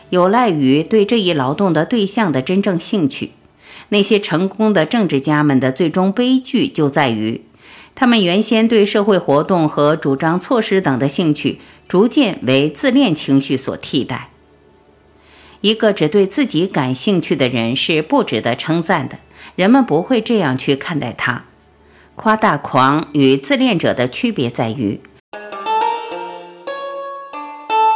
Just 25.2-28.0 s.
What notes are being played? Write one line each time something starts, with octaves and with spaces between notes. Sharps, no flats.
G#3
G3
A4
A#4
F3
C#5
D4
A4